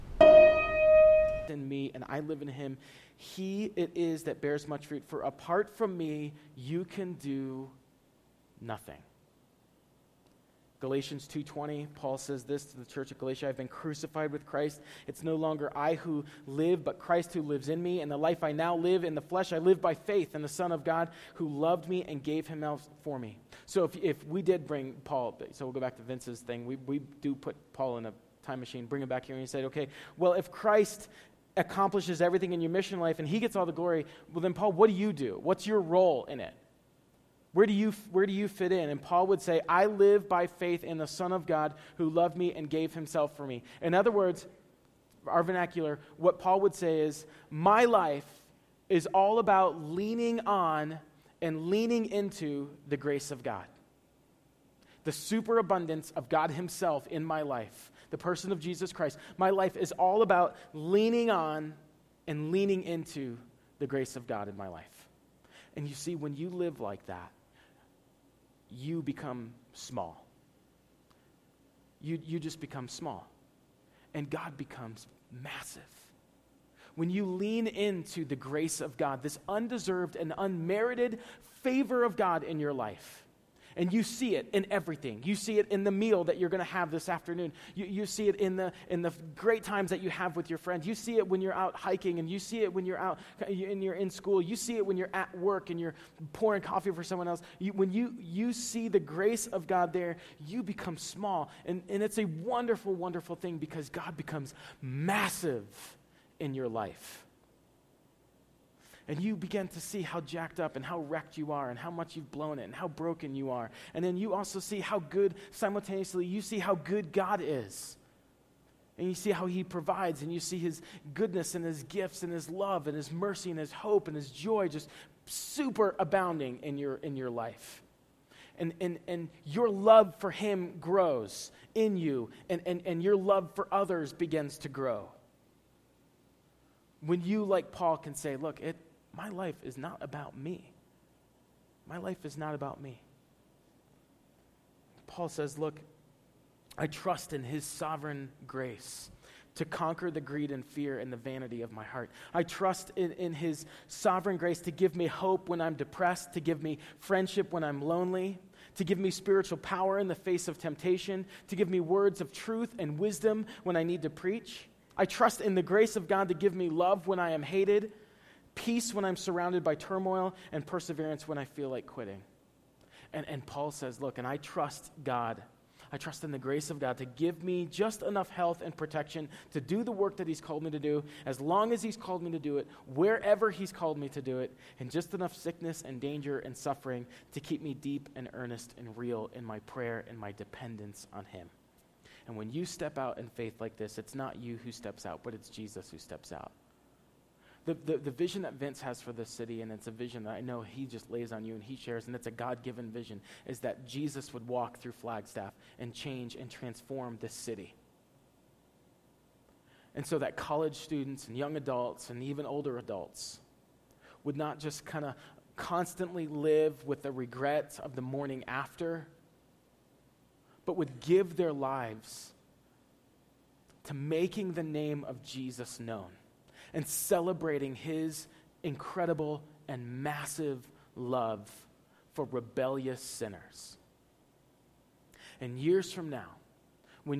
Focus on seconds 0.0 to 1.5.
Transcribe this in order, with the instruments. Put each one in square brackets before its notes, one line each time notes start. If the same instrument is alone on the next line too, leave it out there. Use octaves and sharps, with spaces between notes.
[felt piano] D#5